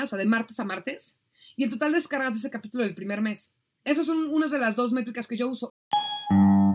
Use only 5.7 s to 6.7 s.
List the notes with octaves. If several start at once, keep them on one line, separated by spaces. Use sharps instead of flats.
G#5
G2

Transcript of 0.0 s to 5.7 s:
o sea, de martes a martes, y el total de descargas de ese capítulo del primer mes. Esas son unas de las dos métricas que yo uso.